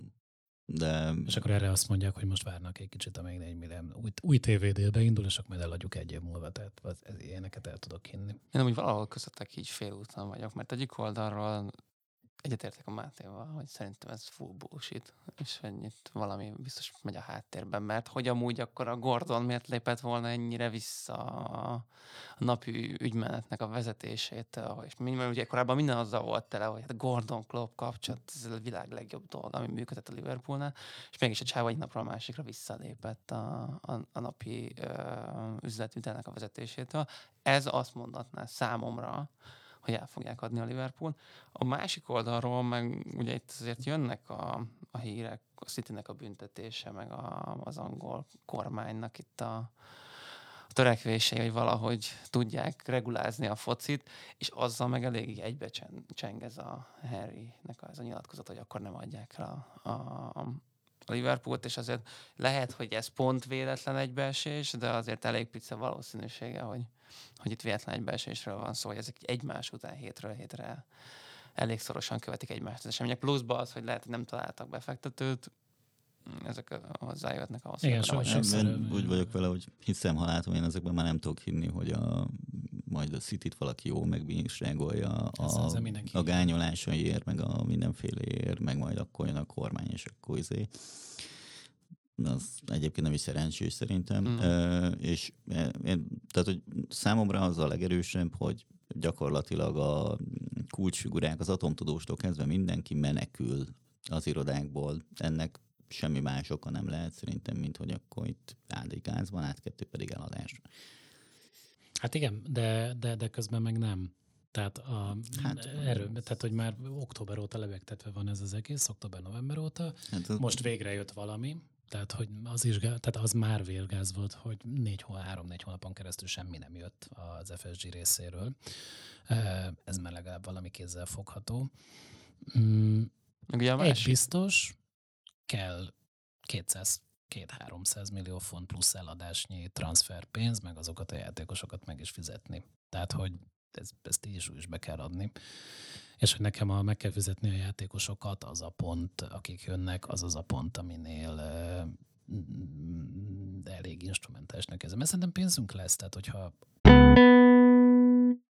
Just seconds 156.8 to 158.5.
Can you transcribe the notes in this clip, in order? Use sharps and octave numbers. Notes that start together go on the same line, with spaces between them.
C#2 G3 B3
B3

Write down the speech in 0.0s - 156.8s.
De... És akkor erre azt mondják, hogy most várnak egy kicsit, amíg egy milliárd új, új tévédél beindul, és akkor majd eladjuk egy év múlva. Tehát ez, ilyeneket el tudok hinni. Én úgy valahol közöttek így félúton vagyok, mert egyik oldalról egyetértek a Mátéval, hogy szerintem ez full bullshit, és hogy itt valami biztos megy a háttérben, mert hogy amúgy akkor a Gordon miért lépett volna ennyire vissza a napi ügymenetnek a vezetését, és mert ugye korábban minden azzal volt tele, hogy hát Gordon Klopp kapcsolat, ez a világ legjobb dolog, ami működött a Liverpoolnál, és mégis a csáva egy napról a másikra visszalépett a, a, a napi ö, a vezetésétől. Ez azt mondatná számomra, hogy el fogják adni a Liverpool. A másik oldalról meg ugye itt azért jönnek a, a hírek, a city a büntetése, meg a, az angol kormánynak itt a, törekvései, hogy valahogy tudják regulázni a focit, és azzal meg elég egybe cseng ez a Harry-nek ez a nyilatkozat, hogy akkor nem adják rá a, a, a Liverpoolt, és azért lehet, hogy ez pont véletlen egybeesés, de azért elég pici valószínűsége, hogy, hogy itt véletlen egybeesésről van szó, hogy ezek egymás után hétről hétre elég szorosan követik egymást az események. Pluszba az, hogy lehet, hogy nem találtak befektetőt, ezek hozzájöhetnek ahhoz. Igen, so, Én, én úgy vagyok vele, hogy hiszem, ha látom, én ezekben már nem tudok hinni, hogy a, majd a City-t valaki jó megbírságolja a, a gányolásaiért, meg a mindenféleért, meg majd akkor jön a kormány, és akkor izé. Az egyébként nem is szerencsés szerintem. Mm. E, és én, tehát, hogy számomra az a legerősebb, hogy gyakorlatilag a kulcsfigurák, az atomtudóstól kezdve mindenki menekül az irodákból. Ennek semmi más oka nem lehet szerintem, mint hogy akkor itt van, át kettő pedig eladás. Hát igen, de, de, de közben meg nem. Tehát, a, hát, erről, tehát, hogy már október óta lebegtetve van ez az egész, október-november óta. Hát az... Most végre jött valami, tehát, hogy az, is, tehát az már vérgáz volt, hogy négy hó, három-négy hónapon keresztül semmi nem jött az FSG részéről. Ez már legalább valami kézzel fogható. Mm, Ugye a Egy biztos, kell 200 2-300 millió font plusz eladásnyi transferpénz, meg azokat a játékosokat meg is fizetni. Tehát, hogy ez, ezt így is úgy is be kell adni. És hogy nekem a, meg kell fizetni a játékosokat, az a pont, akik jönnek, az az a pont, aminél de elég instrumentásnak ez. Mert szerintem pénzünk lesz, tehát hogyha